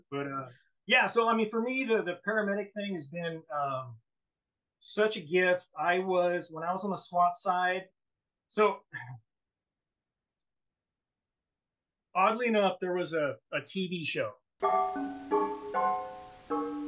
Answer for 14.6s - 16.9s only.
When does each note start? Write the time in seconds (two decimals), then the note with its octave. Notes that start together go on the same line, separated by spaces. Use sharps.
14.62 G4 E5 F#5 A5 D6
14.96 C#4
15.31 D#4 G#4 A5 C#6
15.74 C5 F#5 G5 A5 C6
16.50 D4 A#4 C#6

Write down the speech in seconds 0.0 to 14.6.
but uh, yeah. So I mean, for me, the the paramedic thing has been um, such a gift. I was when I was on the SWAT side. So oddly enough, there was a, a TV show